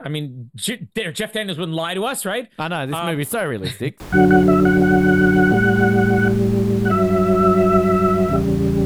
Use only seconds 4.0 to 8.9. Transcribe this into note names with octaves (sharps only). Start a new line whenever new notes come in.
F#2 D3 F#3 F#5
F#5
E5
F#5
F#5
A2 G3
F#5
G2 F#3 E5
E2 C#3 G3